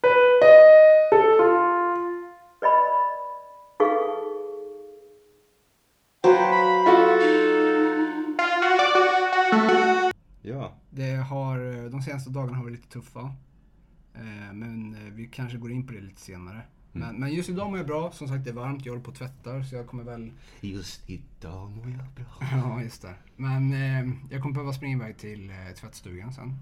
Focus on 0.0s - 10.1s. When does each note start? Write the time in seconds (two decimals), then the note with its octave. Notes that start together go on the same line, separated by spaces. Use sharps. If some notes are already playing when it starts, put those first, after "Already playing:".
0.04 B4
0.42 D#5
1.12 A4
1.39 F4
2.62 B4 D5 D#5 B5
3.80 D#4 G#4 A4 B4 F5 C#6
6.24 F#3 B4 C5 F5 G5
6.52 B5
6.86 F4 F#4 A4 C#6
7.21 D#4
8.39 F4
8.62 F#4
8.79 D5
8.95 F#4
9.32 F#4
9.52 A3
9.68 F#4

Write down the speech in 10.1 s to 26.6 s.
Ja. Det har, de senaste dagarna har varit lite tuffa. Eh, Men eh, vi kanske går in på det lite senare. Men, men just idag mår jag bra. Som sagt det är varmt. Jag håller på och tvättar så jag kommer väl... Just idag mår jag bra. Ja just det. Men eh, jag kommer behöva springa iväg till eh, tvättstugan sen.